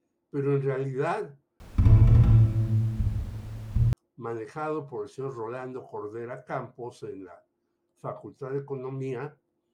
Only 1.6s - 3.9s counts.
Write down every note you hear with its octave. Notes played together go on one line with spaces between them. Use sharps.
G#2
A2
B2
A#2
A2
A2
A#2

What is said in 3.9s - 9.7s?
manejado por el señor Rolando Cordera Campos en la Facultad de Economía,